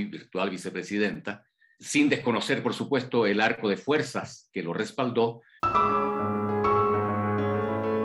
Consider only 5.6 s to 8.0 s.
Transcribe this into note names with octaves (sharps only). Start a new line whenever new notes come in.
E6
G#3 B5 D6
C#4
C#4
G#2
G#3
G#4
G#4 C#6 E6
G#3
G#2
G#2
G#4
C#4
A3
E4
A3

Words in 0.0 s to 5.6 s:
virtual vicepresidenta, sin desconocer, por supuesto, el arco de fuerzas que lo respaldó,